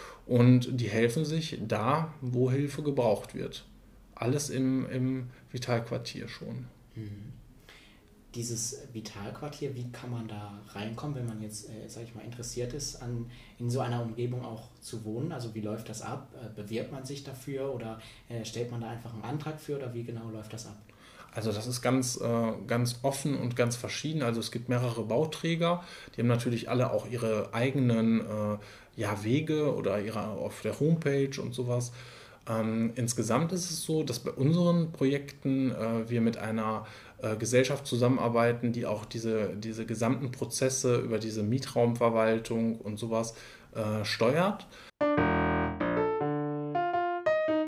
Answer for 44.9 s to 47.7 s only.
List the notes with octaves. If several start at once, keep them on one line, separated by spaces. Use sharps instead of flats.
D4
E1
A#1
A4
D3
F4
F4
D#5
D#4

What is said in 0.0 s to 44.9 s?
und die helfen sich da, wo Hilfe gebraucht wird. Alles im, im Vitalquartier schon. Mhm. Dieses Vitalquartier, wie kann man da reinkommen, wenn man jetzt, äh, sag ich mal, interessiert ist, an, in so einer Umgebung auch zu wohnen? Also wie läuft das ab? Äh, bewirbt man sich dafür oder äh, stellt man da einfach einen Antrag für oder wie genau läuft das ab? Also das ist ganz, äh, ganz offen und ganz verschieden. Also es gibt mehrere Bauträger, die haben natürlich alle auch ihre eigenen äh, ja, Wege oder ihre auf der Homepage und sowas. Ähm, insgesamt ist es so, dass bei unseren Projekten äh, wir mit einer Gesellschaft zusammenarbeiten, die auch diese, diese gesamten Prozesse über diese Mietraumverwaltung und sowas äh, steuert.